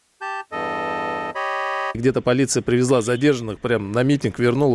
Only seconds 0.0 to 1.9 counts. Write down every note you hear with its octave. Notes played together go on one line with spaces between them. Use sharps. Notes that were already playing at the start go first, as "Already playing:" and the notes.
G4 A5 G6
E2 G2 A4 D#5
G4 C#5 D#5 B5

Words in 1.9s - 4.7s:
где-то полиция привезла задержанных, прям на митинг вернула